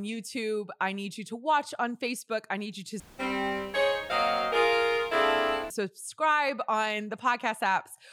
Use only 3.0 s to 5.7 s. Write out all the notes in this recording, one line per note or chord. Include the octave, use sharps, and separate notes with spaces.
G3 C4
D#4 G#4 C5 C#5
F#3 A#3 C4 F#4 D#5 F5
F4 G#4 A#4
A#3 C4 D4 E4 G#4 A4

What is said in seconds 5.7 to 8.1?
subscribe on the podcast apps.